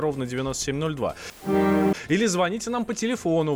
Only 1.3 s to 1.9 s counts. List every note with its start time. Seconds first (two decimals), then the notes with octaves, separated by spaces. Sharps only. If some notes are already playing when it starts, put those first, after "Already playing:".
1.45 F2 D#3 G3 G4